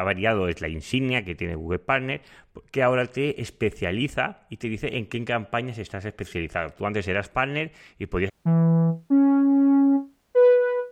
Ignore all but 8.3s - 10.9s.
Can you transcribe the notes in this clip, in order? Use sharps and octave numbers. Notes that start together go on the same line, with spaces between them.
E3
C#4
B4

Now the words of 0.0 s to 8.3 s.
variado es la insignia que tiene Google Partner, que ahora te especializa y te dice en qué campañas estás especializado. Tú antes eras partner y podías